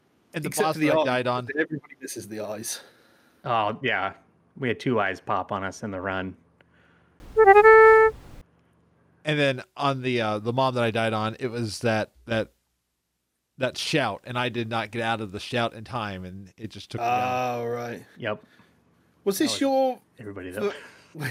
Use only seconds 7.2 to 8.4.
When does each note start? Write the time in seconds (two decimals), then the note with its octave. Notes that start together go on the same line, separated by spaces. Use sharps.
7.37 A4
7.45 G4
7.54 G#4
7.63 A4